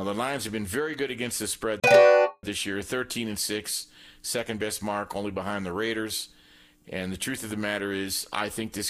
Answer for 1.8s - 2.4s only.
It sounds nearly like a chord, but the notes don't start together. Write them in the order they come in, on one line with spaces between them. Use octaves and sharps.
B4 G5 D4 F#4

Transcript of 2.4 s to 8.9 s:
this year, 13 and 6, second best mark only behind the Raiders. And the truth of the matter is I think this